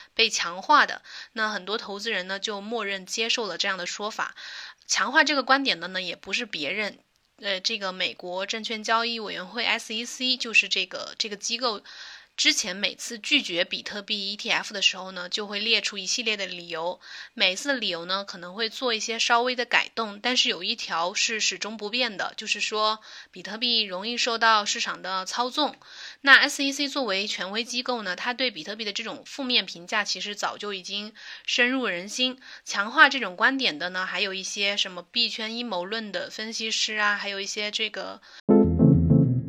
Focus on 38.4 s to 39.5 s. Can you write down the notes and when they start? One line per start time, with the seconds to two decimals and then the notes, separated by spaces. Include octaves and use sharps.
38.49 G#3 C4 F4 A4
38.64 E2
38.79 C#3 E3 A3 C4
38.95 E2
39.10 C#3 E3 A3 C4
39.25 B2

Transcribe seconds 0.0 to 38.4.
被强化的。那很多投资人呢就默认接受了这样的说法。强化这个观点的呢也不是别人，呃，这个美国证券交易委员会 SEC 就是这个这个机构。之前每次拒绝比特币 ETF 的时候呢，就会列出一系列的理由。每次的理由呢，可能会做一些稍微的改动，但是有一条是始终不变的，就是说比特币容易受到市场的操纵。那 SEC 作为权威机构呢，它对比特币的这种负面评价其实早就已经 深入人心。强化这种观点的呢，还有一些什么币圈阴谋论的分析师啊，还有一些这个